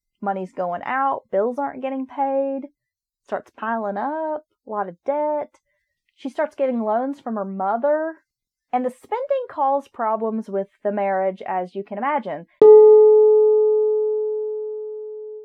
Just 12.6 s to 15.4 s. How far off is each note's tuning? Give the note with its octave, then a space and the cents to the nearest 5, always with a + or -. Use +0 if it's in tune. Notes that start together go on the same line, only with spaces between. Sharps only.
A4 -45